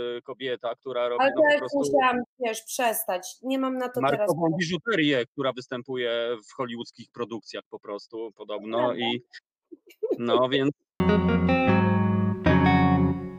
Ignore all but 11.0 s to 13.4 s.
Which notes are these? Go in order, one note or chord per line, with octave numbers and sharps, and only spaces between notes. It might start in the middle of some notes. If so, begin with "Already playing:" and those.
Already playing: F2 F#3
G#3
A#3
C4
G#2 F#3
F2 C#3 F#3 D#4
F#4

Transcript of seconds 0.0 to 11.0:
kobieta, która robi Ale no, po prostu musiałam, wiesz, przestać. Nie mam na to teraz. markową biżuterię, która występuje w hollywoodzkich produkcjach po prostu podobno i no więc